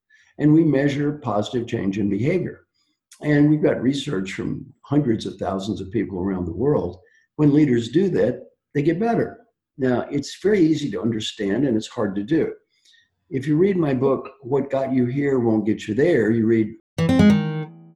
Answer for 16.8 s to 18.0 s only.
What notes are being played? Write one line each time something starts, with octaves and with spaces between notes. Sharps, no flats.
E3
C4
G#3
D#3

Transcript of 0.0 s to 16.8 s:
and we measure positive change in behavior. And we've got research from hundreds of thousands of people around the world. When leaders do that, they get better. Now, it's very easy to understand and it's hard to do. If you read my book, What Got You Here Won't Get You There, you read